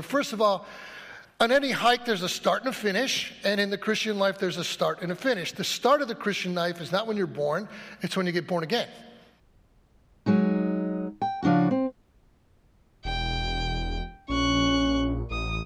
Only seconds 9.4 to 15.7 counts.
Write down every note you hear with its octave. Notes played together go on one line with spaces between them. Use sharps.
F#3 G#3 D#4
G5
C#3 F3 D4 E4 F#4
C4
E1 G5
A#1 C#4 C#6 F#6
A1 D#6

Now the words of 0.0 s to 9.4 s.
First of all, on any hike, there's a start and a finish, and in the Christian life, there's a start and a finish. The start of the Christian life is not when you're born, it's when you get born again.